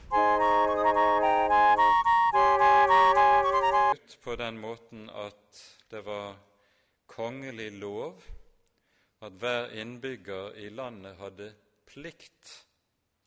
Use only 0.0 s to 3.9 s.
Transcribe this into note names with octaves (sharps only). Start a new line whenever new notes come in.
D#4 G#4 C5 G#5 C6
A#5 C#6
C#6
D#6
A#5 C#6
A#5 C#6
G5 A#5
G#5 C6
A#5 C#6
A#5 C#6
G4 C#5 G#5 C6
G#5 C6
A#5 C#6
G#5 C6
C#6
C6
A#5
G#5 C6